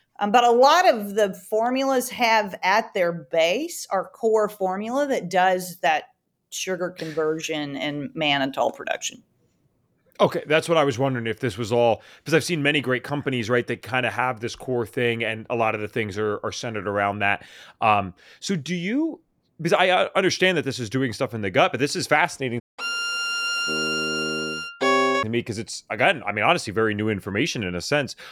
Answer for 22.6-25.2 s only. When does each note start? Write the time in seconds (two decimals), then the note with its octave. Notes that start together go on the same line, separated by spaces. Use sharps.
22.80 F6
23.68 D#2
24.81 C3 C#5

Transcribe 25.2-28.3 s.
to me because it's again, I mean, honestly, very new information in a sense.